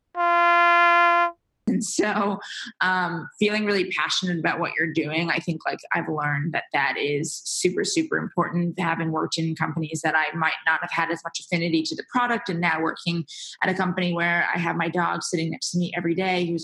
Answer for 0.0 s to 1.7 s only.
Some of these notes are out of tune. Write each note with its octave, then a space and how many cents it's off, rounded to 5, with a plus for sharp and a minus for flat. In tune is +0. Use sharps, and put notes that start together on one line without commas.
F4 -25